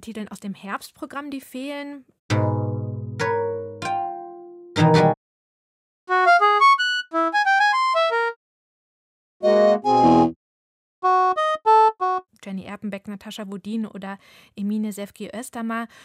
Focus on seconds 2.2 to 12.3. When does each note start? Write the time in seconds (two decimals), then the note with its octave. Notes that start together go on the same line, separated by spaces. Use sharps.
2.30 G#2 B2
3.19 A#4 B4 C#5
3.82 F4 G5
4.76 B2 D#3 E3 D#4 A#4
4.94 G3 G#3 F#4 G4 A4
6.08 F#4
6.26 F5
6.41 G#4
6.61 C#6
6.79 F#6
7.13 E4
7.33 G#5
7.46 G5
7.60 G#5
7.73 C6
7.95 E5
8.11 A#4
9.43 G#3 A#3 F#4 D#5
9.85 B2 C4 G#4 G#5
10.03 E2
11.04 F#4
11.37 D#5
11.66 A4
12.01 F#4